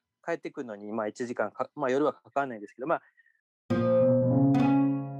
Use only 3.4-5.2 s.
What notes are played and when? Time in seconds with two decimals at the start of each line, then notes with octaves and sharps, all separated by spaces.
3.70 A#2 F3
4.00 B2
4.21 B2
4.30 C#3
4.54 B3
4.60 C#4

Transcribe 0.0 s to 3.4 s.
帰ってくるのに、まあ1時間か、まあ夜はかかんないんですけど、まあ、